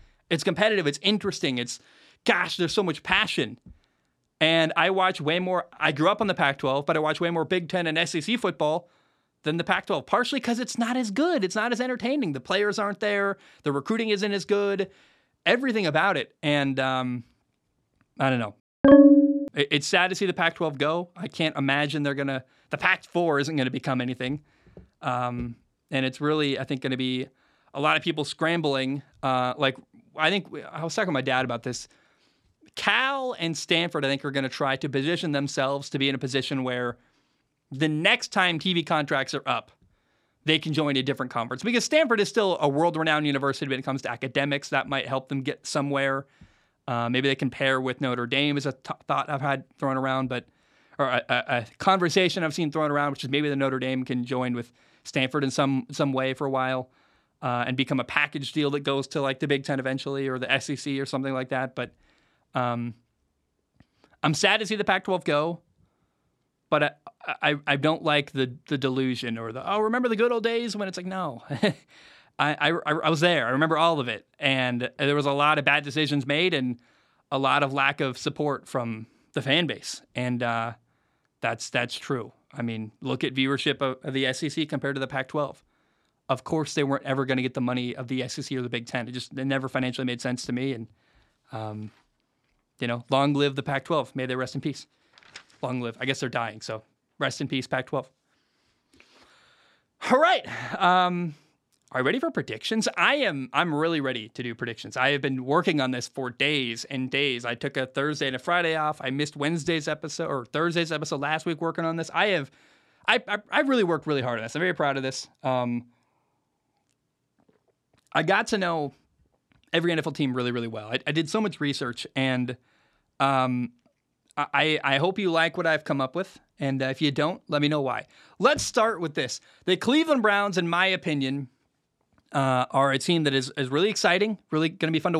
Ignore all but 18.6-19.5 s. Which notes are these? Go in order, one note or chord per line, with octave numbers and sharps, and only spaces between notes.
C#4 D4 C#5